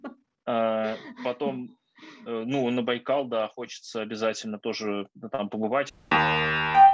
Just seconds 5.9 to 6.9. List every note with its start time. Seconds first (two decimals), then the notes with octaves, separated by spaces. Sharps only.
6.11 D#2
6.75 G5